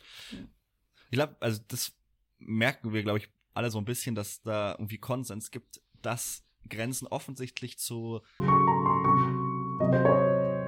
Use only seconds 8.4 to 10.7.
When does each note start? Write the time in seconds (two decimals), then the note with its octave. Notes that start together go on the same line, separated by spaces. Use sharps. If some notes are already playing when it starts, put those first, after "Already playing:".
Already playing: C#3 F#3 C6
8.48 C#6
8.67 A#5
8.86 C6
9.04 C3 F#3 C#6
9.79 C3 F#3 D#5
9.93 C5
10.05 C#5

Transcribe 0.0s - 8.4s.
Ich glaube, also das merken wir, glaube ich, alle so ein bisschen, dass da irgendwie Konsens gibt, dass Grenzen offensichtlich zu